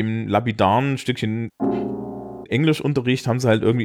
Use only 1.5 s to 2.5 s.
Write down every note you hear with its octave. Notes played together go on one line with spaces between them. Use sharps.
C2 B2 G#3 C#4 F4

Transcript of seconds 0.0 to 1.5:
dem lapidaren Stückchen